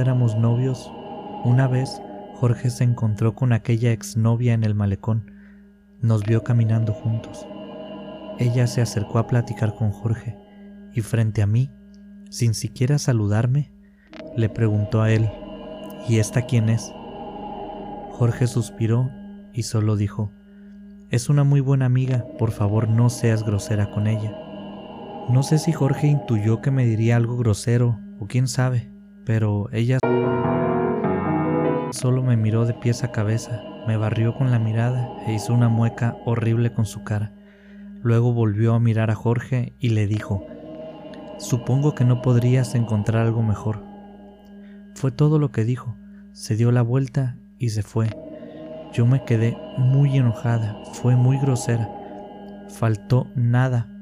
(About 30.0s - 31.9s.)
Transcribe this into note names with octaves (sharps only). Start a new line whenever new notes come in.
B2 A#4
F#1
E2
A#3
G#3
F#2
D#3
B3
C#3 B4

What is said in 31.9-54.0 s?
solo me miró de pies a cabeza, me barrió con la mirada e hizo una mueca horrible con su cara. Luego volvió a mirar a Jorge y le dijo, Supongo que no podrías encontrar algo mejor. Fue todo lo que dijo. Se dio la vuelta y se fue. Yo me quedé muy enojada, fue muy grosera. Faltó nada,